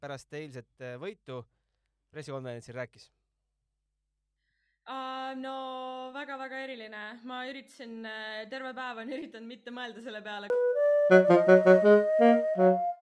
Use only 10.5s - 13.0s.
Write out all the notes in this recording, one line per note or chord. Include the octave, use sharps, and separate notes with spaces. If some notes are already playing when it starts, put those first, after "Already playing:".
Already playing: B4
D5
F#3 D#5
D5
F3
D#5
F#3
F#3
G#3
A#3
F#3 F5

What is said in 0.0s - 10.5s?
pärast eilset võitu pressikonverentsil rääkis. Uh, no väga-väga eriline, ma üritasin, terve päev on üritanud mitte mõelda selle peale,